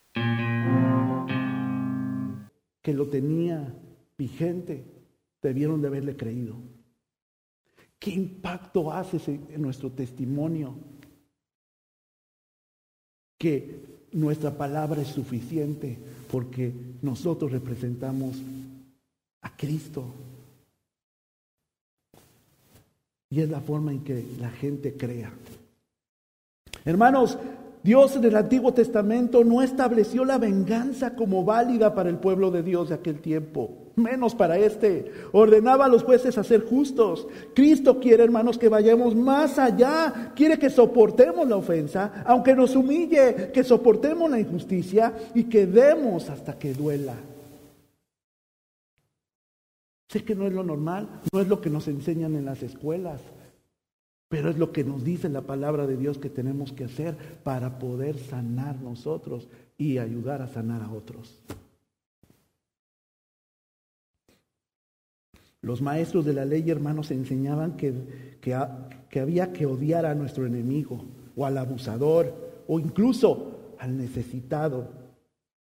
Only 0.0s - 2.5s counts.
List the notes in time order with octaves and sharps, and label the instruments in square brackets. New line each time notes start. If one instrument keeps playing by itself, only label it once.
[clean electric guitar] A#2
A#2
[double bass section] C3 F3 C4
[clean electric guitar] G#2 C3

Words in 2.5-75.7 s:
que lo tenía vigente, debieron de haberle creído. ¿Qué impacto hace en nuestro testimonio? Que nuestra palabra es suficiente porque nosotros representamos a Cristo. Y es la forma en que la gente crea. Hermanos, Dios en el Antiguo Testamento no estableció la venganza como válida para el pueblo de Dios de aquel tiempo, menos para este. Ordenaba a los jueces a ser justos. Cristo quiere, hermanos, que vayamos más allá. Quiere que soportemos la ofensa, aunque nos humille, que soportemos la injusticia y que demos hasta que duela. Sé que no es lo normal, no es lo que nos enseñan en las escuelas. Pero es lo que nos dice la palabra de Dios que tenemos que hacer para poder sanar nosotros y ayudar a sanar a otros. Los maestros de la ley, hermanos, enseñaban que, que, había que odiar a nuestro enemigo o al abusador o incluso al necesitado.